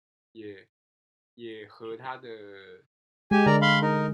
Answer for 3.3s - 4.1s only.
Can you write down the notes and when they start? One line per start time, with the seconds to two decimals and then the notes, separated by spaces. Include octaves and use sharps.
3.31 G#3 G4 G#5
3.46 D3 A#4 D5 A#5
3.62 F5 B5 C6
3.82 D#4 A#4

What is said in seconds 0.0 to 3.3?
也也和他的